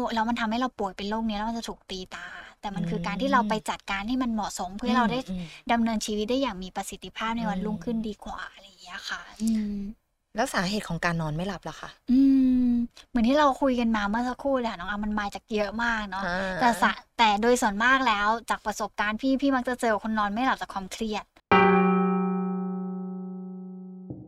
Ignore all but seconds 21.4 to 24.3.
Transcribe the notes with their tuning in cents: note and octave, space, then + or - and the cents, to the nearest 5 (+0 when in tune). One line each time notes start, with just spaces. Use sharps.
F#3 +0 G4 +15 G5 +0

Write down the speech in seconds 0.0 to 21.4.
แล้วมันทำให้เราป่วยเป็นโรคนี้แล้วมันจะถูกตีตาแต่มันคือการที่เราไปจัดการให้มันเหมาะสม เพื่อให้เราได้อืมดำเนินชีวิตได้อย่างมีประสิทธิภาพในวันอืมรุ่งขึ้นดีกว่าอะไรอย่างเงี้ยค่ะอืมแล้วสาเหตุของการนอนไม่หลับล่ะคะอืมเหมือนที่เราคุยกันมาเมื่อสักครู่แหละน้องอามันมาจากเยอะมากเนาะอ่าแต่สะแต่โดยส่วนมากแล้วจากประสบการณ์พี่พี่มักจะเจอคนนอนไม่หลับจากความเครียด